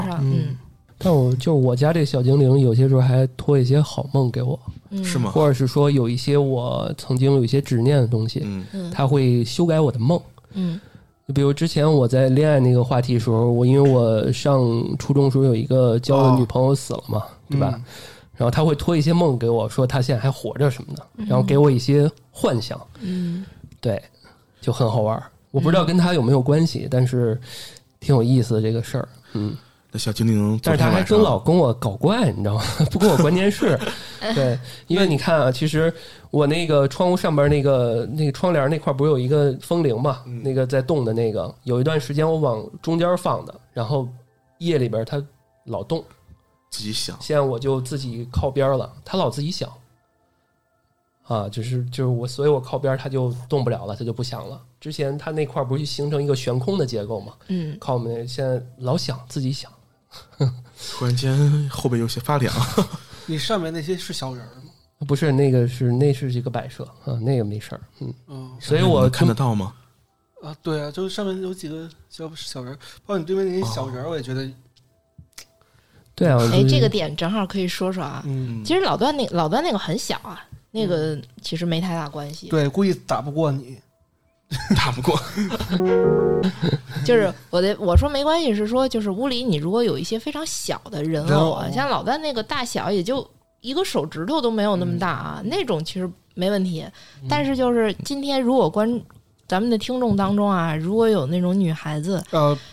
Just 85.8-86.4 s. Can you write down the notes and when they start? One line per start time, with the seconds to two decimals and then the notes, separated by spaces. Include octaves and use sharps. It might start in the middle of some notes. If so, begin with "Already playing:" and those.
Already playing: F#3 F#4
85.89 A#4
86.03 D#2 G#4
86.18 F#4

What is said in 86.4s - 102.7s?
就是我的我说没关系，是说就是屋里你如果有一些非常小的人人偶像老段那个大小也就一个手指头都没有那么大啊，那种其实没问题。但是就是今天如果观咱们的听众当中啊，如果有那种女孩子呃，